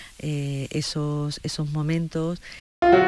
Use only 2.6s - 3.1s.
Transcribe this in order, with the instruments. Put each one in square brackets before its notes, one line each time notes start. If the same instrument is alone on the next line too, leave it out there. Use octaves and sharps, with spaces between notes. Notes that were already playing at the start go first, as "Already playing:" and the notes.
[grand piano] F4
F#3 F#4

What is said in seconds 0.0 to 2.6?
esos, esos momentos